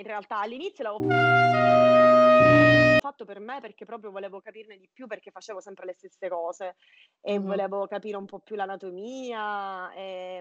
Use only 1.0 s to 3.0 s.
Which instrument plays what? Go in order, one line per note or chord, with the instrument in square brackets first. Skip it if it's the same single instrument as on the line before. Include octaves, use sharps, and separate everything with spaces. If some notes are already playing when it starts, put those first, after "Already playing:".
Already playing: [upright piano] B2 B3 D#4 G4
[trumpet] F5
D#5
[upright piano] B1 B2 B3 D4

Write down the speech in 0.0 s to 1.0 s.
in realtà, all'inizio l'avevo